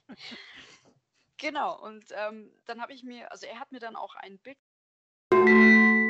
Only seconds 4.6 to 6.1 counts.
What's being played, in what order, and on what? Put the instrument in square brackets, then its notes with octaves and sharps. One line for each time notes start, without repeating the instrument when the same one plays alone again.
[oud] A3 [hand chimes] F#4
[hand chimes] B6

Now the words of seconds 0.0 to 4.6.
Genau, und ähm, dann habe ich mir, also er hat mir dann auch ein Bild